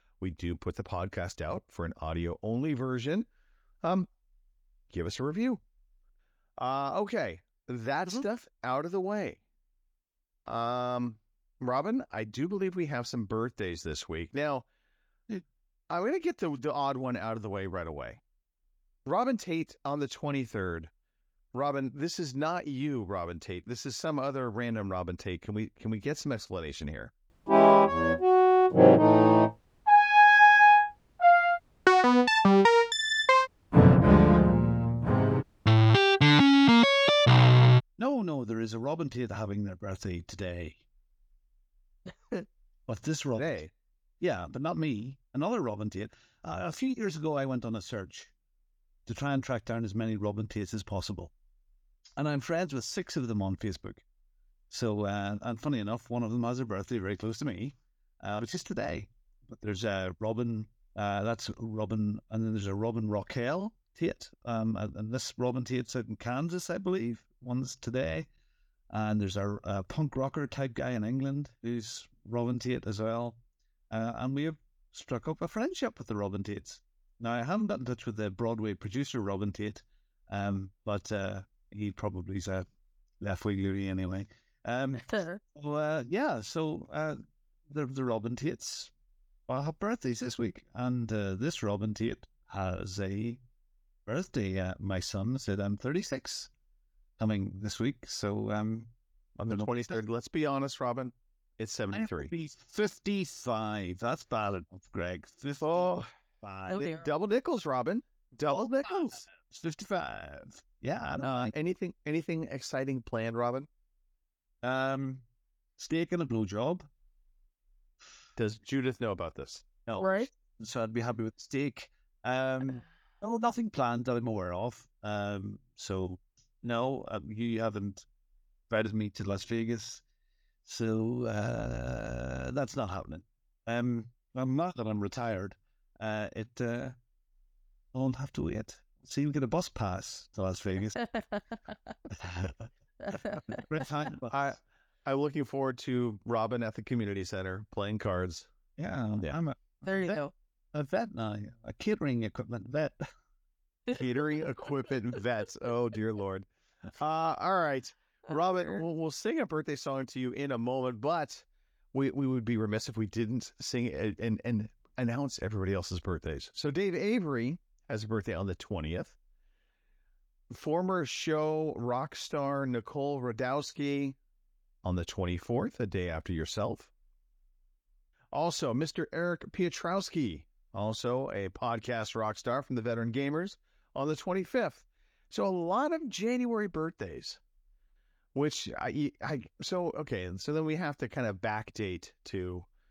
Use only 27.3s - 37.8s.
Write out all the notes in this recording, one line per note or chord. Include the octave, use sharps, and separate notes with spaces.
E3 G#3 C#4 E4 G4
E2 C#5
F#4
G#2 C3 D#3 E3 F#3
A2 E3 A3 D#4
G#5
F5
F#4
B3
A5
G3
A#4
A6
C5
F#1 F2 G#2 B2 D3 E3
D2 D3 F3 G3 G#3
A#2
E2 G#2 C3
A2
G4
D3
C#4
A#3
C#5
D5
B1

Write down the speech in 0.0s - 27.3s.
we do put the podcast out for an audio only version, um, give us a review. Uh, okay, that Mhm. stuff out of the way. Um, Robin, I do believe we have some birthdays this week. Now, I'm going to get the, the odd one out of the way right away. Robin Tate on the 23rd. Robin, this is not you, Robin Tate. This is some other random Robin Tate. Can we can we get some explanation here?